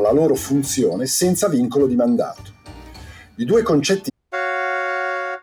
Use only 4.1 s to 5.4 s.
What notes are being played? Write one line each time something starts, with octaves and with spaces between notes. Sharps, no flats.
F#4 C#5 F5 F#5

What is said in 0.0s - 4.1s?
la loro funzione senza vincolo di mandato. I due concetti